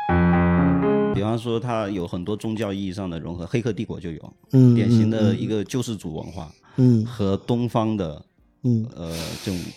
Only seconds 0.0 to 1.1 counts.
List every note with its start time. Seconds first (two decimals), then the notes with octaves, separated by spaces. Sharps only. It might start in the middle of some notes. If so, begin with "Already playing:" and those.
Already playing: G#5
0.09 F2
0.33 F2
0.58 C#3
0.82 G#3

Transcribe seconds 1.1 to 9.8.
比方说它有很多宗教意义上的融合，《黑客帝国》就有嗯，典型的一个救世主文化嗯。和东方的嗯，呃这种